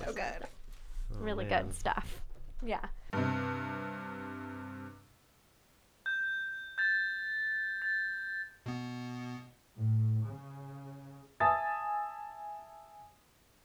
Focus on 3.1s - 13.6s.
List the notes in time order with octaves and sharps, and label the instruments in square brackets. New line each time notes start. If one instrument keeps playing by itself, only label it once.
[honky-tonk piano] G2 C3
[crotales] G6
G6 A6
A6
[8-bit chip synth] B2 B3
[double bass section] A2
C#3
[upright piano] E5 G#5 A5 D#6 A6